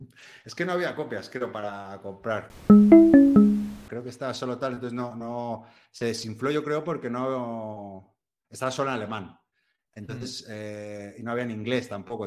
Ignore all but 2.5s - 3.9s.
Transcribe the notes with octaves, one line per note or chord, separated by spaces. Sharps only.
G#3
E4
C#4
G#3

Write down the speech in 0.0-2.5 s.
Es que no había copias, creo, para comprar.